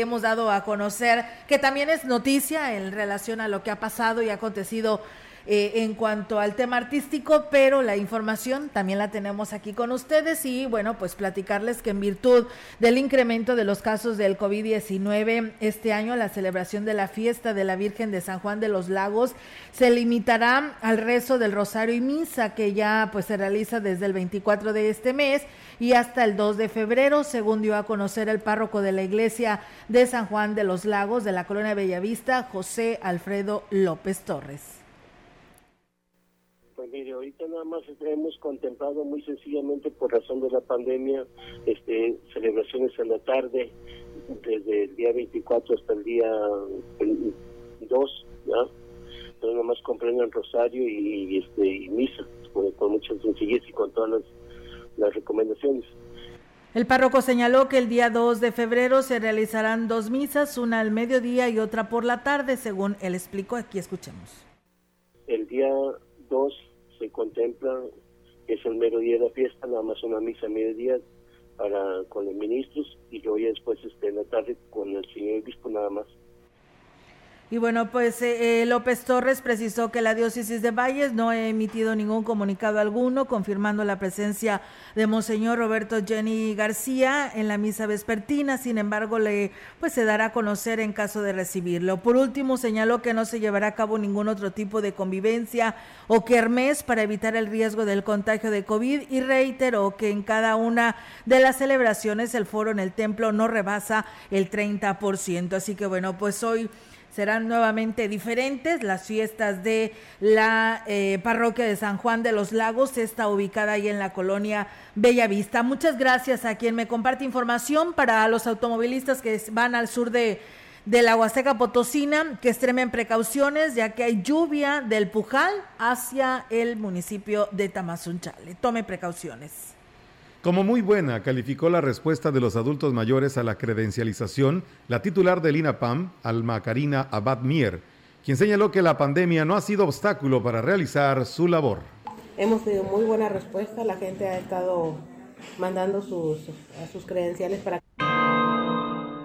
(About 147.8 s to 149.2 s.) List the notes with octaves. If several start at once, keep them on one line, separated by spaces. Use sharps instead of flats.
D3 E3 A#3 C5 D#6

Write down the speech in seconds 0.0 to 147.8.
hemos dado a conocer, que también es noticia en relación a lo que ha pasado y ha acontecido eh, en cuanto al tema artístico, pero la información también la tenemos aquí con ustedes y bueno, pues platicarles que en virtud del incremento de los casos del COVID-19 este año, la celebración de la fiesta de la Virgen de San Juan de los Lagos se limitará al rezo del Rosario y Misa que ya pues se realiza desde el 24 de este mes y hasta el 2 de febrero, según dio a conocer el párroco de la iglesia de San Juan de los Lagos de la colonia Bellavista, José Alfredo López Torres. Pues mire, ahorita nada más hemos contemplado muy sencillamente por razón de la pandemia este celebraciones en la tarde, desde el día 24 hasta el día 2, ¿ya? Entonces nada más comprendo el rosario y, este y misa, con, con mucha sencillez y con todas las, las recomendaciones. El párroco señaló que el día 2 de febrero se realizarán dos misas, una al mediodía y otra por la tarde, según él explicó. Aquí escuchemos. El día 2 se contempla, es el mero día de la fiesta, nada más una misa a mediodía para con los ministros y luego ya después este, en la tarde con el señor obispo nada más. Y bueno, pues eh, eh, López Torres precisó que la diócesis de Valles no ha emitido ningún comunicado alguno confirmando la presencia de Monseñor Roberto Jenny García en la misa vespertina. Sin embargo, le pues se dará a conocer en caso de recibirlo. Por último, señaló que no se llevará a cabo ningún otro tipo de convivencia o kermés para evitar el riesgo del contagio de COVID y reiteró que en cada una de las celebraciones el foro en el templo no rebasa el 30%. Así que bueno, pues hoy serán nuevamente diferentes. Las fiestas de la eh, parroquia de San Juan de los Lagos está ubicada ahí en la colonia Bellavista. Muchas gracias a quien me comparte información para los automovilistas que van al sur de, de la Huasteca Potosina, que extremen precauciones ya que hay lluvia del Pujal hacia el municipio de Tamazunchale. Tome precauciones. Como muy buena calificó la respuesta de los adultos mayores a la credencialización la titular del INAPAM, Alma Karina Abad Mier, quien señaló que la pandemia no ha sido obstáculo para realizar su labor. Hemos tenido muy buena respuesta, la gente ha estado mandando sus, sus credenciales para